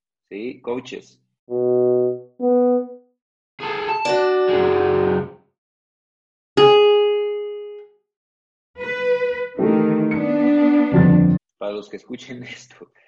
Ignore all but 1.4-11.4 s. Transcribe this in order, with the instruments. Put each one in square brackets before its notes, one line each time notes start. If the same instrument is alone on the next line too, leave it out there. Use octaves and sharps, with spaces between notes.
[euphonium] B2
B3
[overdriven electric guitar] G#4 A4
A5
[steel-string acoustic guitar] D4 F#4 D5
[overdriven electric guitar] F#2 G#3
[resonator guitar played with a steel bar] G#4
[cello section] B4
[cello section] D#3 E3 [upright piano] A3 G4
[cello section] B3 D4 [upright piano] C#7
[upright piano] G1 F2 A6